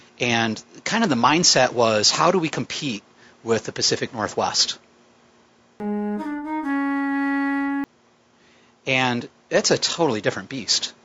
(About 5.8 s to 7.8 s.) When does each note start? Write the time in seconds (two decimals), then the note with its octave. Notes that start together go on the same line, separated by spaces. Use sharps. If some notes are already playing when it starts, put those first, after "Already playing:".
Already playing: G#3
6.18 D#4
6.24 D4
6.44 D#4
6.63 C#4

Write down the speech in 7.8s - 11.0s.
And it's a totally different beast.